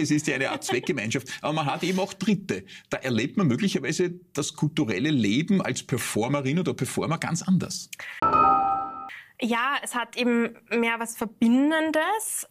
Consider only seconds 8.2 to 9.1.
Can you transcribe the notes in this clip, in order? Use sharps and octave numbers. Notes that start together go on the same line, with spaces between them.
E6
D#6
G5